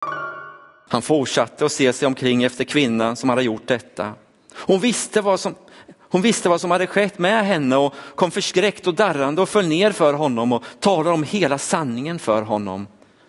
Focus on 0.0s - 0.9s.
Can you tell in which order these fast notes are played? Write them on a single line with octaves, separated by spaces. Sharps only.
D6 C#6 F#6 F6